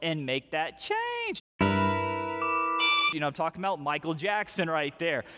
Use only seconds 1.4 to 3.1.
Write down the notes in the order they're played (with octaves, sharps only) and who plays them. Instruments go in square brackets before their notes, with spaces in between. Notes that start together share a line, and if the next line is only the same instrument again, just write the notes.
[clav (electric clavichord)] G2 [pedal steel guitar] E4 A#4 B4
[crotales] D6
[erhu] D6 [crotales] F#7